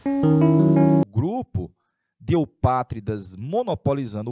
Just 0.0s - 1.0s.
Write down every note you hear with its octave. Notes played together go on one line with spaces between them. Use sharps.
C#4
D#3
E4
F#3
C#4